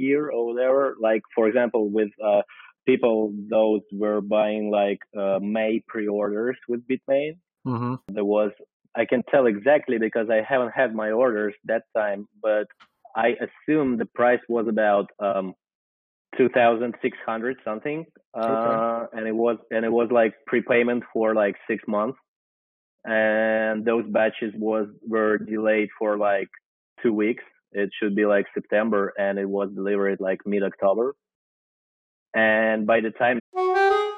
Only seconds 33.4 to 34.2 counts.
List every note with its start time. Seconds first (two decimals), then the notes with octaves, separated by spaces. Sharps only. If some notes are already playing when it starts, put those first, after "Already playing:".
33.55 F#4
33.73 G4
33.90 G#4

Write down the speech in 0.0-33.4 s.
gear or whatever. Like for example, with uh, people, those were buying like uh, May pre-orders with Bitmain. Mm-hmm. There was I can tell exactly because I haven't had my orders that time, but I assume the price was about um, 2600 something uh, Okay. and it was and it was like prepayment for like 6 months. And those batches was were delayed for like 2 weeks. It should be like September and it was delivered like mid October and by the time